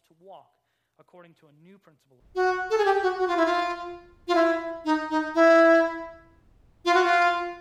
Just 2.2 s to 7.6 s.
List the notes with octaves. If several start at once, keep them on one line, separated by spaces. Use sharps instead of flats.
F#4
A4
G#4
G4
F#4
F#4
F4
E4
F4
F4
E4
D#4
D#4
E4
F4
F#4
F4